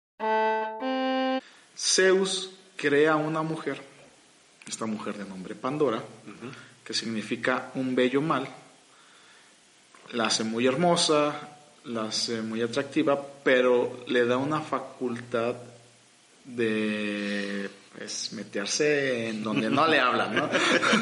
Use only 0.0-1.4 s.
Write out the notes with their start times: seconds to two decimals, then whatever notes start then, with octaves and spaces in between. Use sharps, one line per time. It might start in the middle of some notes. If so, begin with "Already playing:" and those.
0.20 A3
0.81 C4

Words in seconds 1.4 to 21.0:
Zeus crea una mujer, esta mujer de nombre Pandora, que significa un bello mal, la hace muy hermosa, la hace muy atractiva, pero le da una facultad de pues, meterse en donde no le hablan, ¿no?